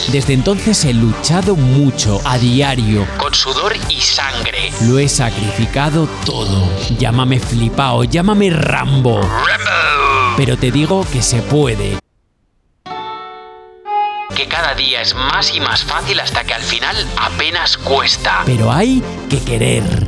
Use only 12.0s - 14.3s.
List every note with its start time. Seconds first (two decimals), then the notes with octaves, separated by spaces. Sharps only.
12.86 F#4 A4
13.86 G#4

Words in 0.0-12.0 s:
Desde entonces he luchado mucho, a diario. Con sudor y sangre. Lo he sacrificado todo. Llámame flipao, llámame Rambo. Rambo. Pero te digo que se puede.